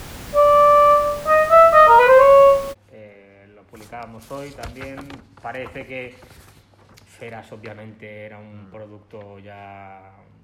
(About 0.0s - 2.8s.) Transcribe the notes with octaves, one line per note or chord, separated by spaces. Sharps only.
D5
D#5
E5
D#5
A#4
B4
C5
C#5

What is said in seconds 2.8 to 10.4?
eh, lo publicábamos hoy también. Parece que Feras obviamente era un mm. producto ya